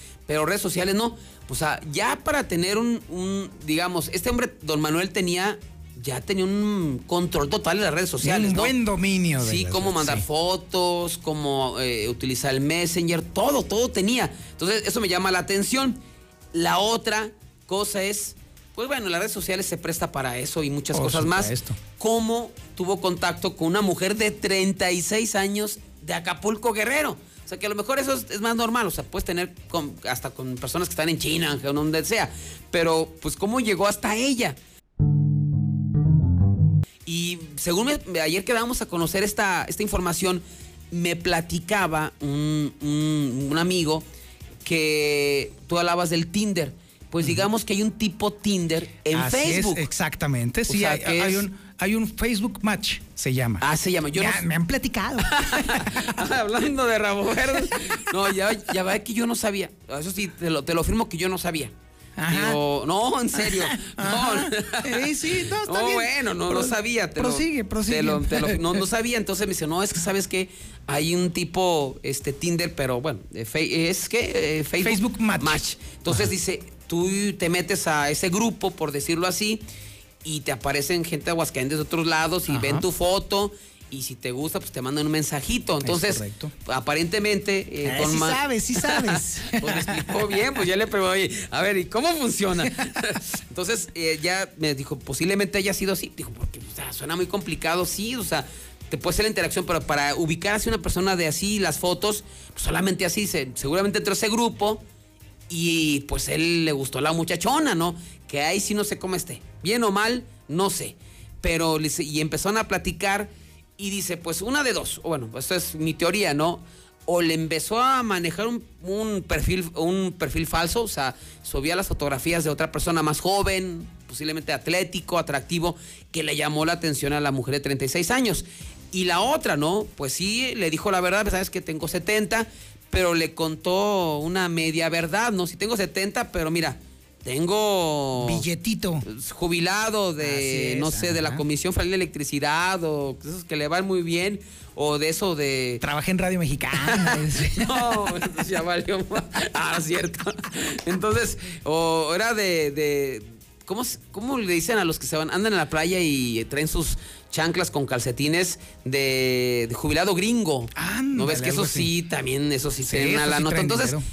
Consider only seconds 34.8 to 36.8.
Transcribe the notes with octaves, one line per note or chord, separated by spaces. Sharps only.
G#2 D3
G#2
D3
F2 C3 D#3
F2 F3
G2 G3
G2 D3 D#3